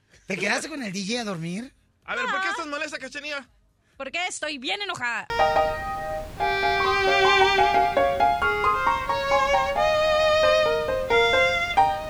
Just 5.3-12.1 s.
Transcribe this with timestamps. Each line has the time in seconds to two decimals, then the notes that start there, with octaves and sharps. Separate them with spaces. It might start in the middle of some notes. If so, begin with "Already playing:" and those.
Already playing: A#4
5.39 D#5 G5
5.56 D#5 G5
6.40 G4 F5 G#5
6.62 F5 G#5
6.80 C#6
6.85 C6 D#6
7.07 C#5 F5
7.24 G#5 C6
7.41 G5 A#5
7.58 F5 G#5
7.74 F5 G#5
7.97 C#5 F5
8.20 F5 G#5
8.42 G#4 C#6 F6
8.64 C6 D#6
8.76 C5
8.86 A#5 C#6
9.09 C#5 A#5 C#6
9.31 G#5 C6
9.53 G5 A#5
9.76 D#5 F5 G#5
10.43 C5
10.66 A#4
10.88 C5
11.10 A#4 F5
11.33 C5
11.77 D#5 G5 A#5